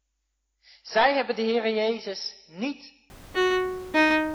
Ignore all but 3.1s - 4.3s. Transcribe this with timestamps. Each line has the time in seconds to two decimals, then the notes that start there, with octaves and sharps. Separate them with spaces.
3.35 F#4
3.94 D#4